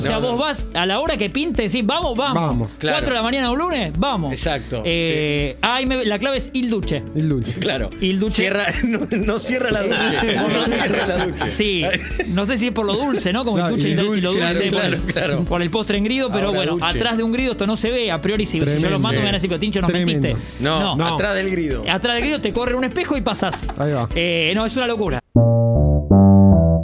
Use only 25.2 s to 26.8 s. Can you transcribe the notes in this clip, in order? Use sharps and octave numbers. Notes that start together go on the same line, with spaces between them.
A#2
D2
G2
E2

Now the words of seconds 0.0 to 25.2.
O sea, no, vos no. vas a la hora que pinte, decís, vamos, vamos. Vamos, claro. 4 de la mañana un lunes, vamos. Exacto, Eh, ah, y me- la clave es Il Duce. El dulce. Claro. Y el duche. Cierra, no, no cierra la duche. No cierra la duche. Sí, no sé si es por lo dulce, ¿no? Como Claro, el dulce y y lo dulce. dulce Claro, por, claro, claro. por el postre en grido, pero Ahora bueno, dulce. atrás de un grido esto no se ve a priori. Si, si yo los mando, me van a decir, pero Tincho, nos Tremendo. mentiste. No, No. atrás del grido. Atrás del grido te corre un espejo y pasás. Ahí va. Eh, no, es una locura.